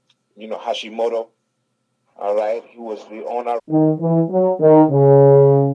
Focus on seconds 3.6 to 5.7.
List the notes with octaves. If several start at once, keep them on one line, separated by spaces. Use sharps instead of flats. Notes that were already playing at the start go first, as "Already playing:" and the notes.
D#3
E3
F#3
D#3
C#3